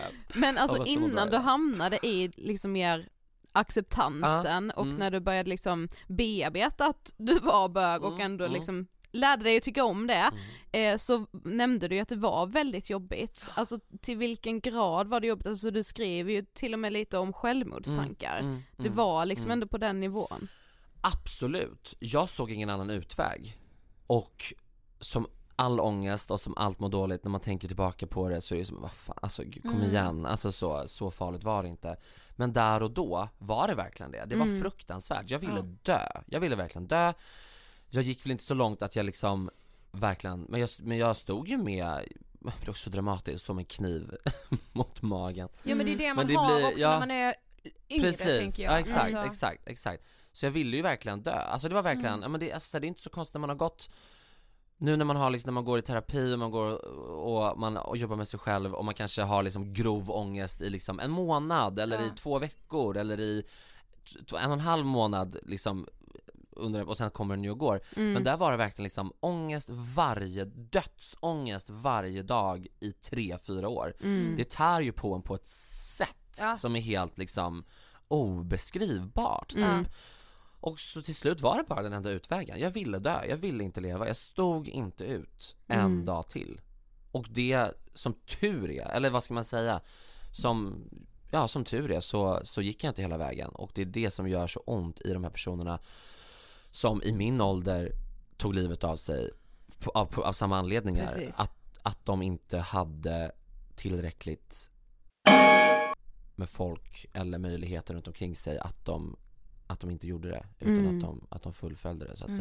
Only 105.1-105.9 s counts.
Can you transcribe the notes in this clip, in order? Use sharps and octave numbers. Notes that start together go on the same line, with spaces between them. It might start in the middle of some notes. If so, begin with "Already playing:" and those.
G3 G#3 C4 A#4 D#5 G#5 C#6 D7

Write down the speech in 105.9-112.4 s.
med folk eller möjligheter runt omkring sig att de, att de inte gjorde det utan Mm. att, de, att de fullföljde det så att Mm.